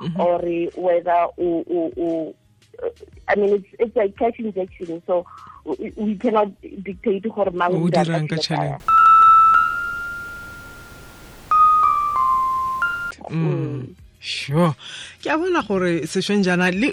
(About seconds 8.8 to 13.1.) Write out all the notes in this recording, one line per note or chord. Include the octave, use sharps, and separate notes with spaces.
E6
F6
E6
E6
F6
D#6
D6
C6
F6